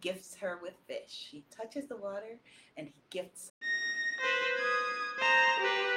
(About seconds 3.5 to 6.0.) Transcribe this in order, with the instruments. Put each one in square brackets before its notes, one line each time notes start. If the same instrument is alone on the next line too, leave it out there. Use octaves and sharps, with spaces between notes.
[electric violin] A#6
B4 C5
D#6 G#6
C5 A#5
G4 B4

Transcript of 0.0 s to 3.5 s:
gifts her with fish. He touches the water and he gifts